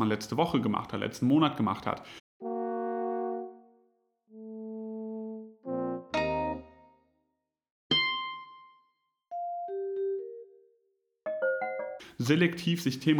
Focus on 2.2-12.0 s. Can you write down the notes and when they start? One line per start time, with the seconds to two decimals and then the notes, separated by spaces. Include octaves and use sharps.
2.41 A#3 F#4
4.30 A3
5.66 A#2 F3 C4
6.14 D#2 C4 D#4 A#5
7.91 C6
9.31 F5
9.68 G4
9.96 G4
10.19 A#4
11.26 D#5
11.42 C5
11.61 F#5
11.79 D5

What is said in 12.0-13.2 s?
selektiv sich Themen